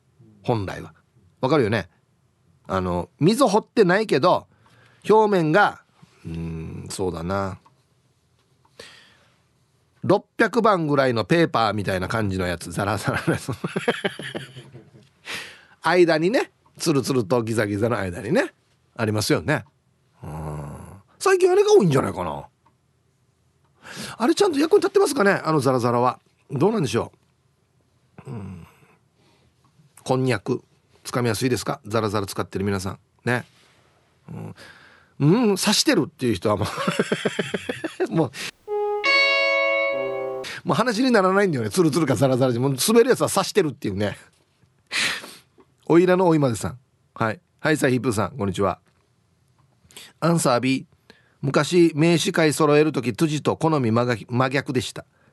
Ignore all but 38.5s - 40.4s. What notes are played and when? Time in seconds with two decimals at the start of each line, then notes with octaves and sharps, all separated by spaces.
38.68 G#4
39.05 E4 C#5
39.94 C3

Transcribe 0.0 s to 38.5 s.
本来は。わかるよね？あの溝掘ってないけど表面がうんそうだな。600番ぐらいのペーパーみたいな感じのやつ。ザラザラのやつ。間にねツルツルとギザギザの間にね。ありますよね。うん。最近あれが多いんじゃないかな。あれちゃんと役に立ってますかね？あのザラザラは。どうなんでしょう？うん。こんにゃく。つかみやすいですか？ザラザラ使ってる皆さん。ね。うん。うん刺してるっていう人はもう。もう